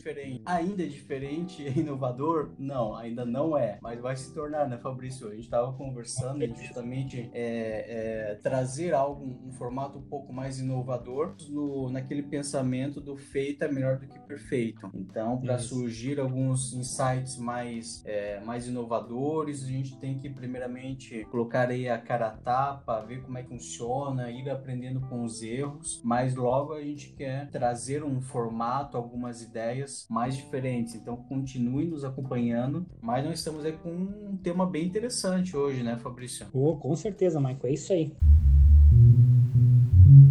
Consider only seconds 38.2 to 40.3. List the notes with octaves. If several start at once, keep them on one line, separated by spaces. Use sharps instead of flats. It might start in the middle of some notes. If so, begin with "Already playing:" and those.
D2
C#2
D2
A#2
B2
B2
F#2
C#3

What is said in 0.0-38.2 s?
diferente. Ainda é diferente e inovador? Não, ainda não é, mas vai se tornar, né, Fabrício? A gente estava conversando justamente é, é, trazer algo, um formato um pouco mais inovador no, naquele pensamento do feito é melhor do que perfeito. Então, para surgir alguns insights mais, é, mais inovadores, gente tem que primeiramente colocar aí a cara a tapa, ver como é que funciona, ir aprendendo com os erros, mas logo a gente quer trazer um formato, algumas ideias mais diferentes. Então continue nos acompanhando, mas nós estamos aí com um tema bem interessante hoje, né, Fabrício? Oh, com certeza, Michael, é isso aí.